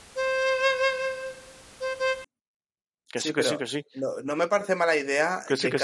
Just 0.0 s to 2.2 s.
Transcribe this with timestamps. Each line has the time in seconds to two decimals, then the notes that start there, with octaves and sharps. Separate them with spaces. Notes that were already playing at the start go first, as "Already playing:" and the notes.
0.16 C5
1.80 C5
1.99 C5